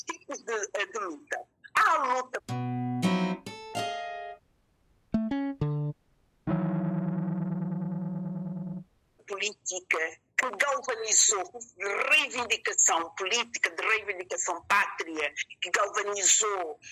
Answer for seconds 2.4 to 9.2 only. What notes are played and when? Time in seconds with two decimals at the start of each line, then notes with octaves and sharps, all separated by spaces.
2.49 B2
3.02 F3 F#3 C4 D#4 E4
3.46 A4
3.75 G#4 D#5 F5
5.14 A3
5.31 C#4
5.61 D3
6.47 D#3 E3 F#3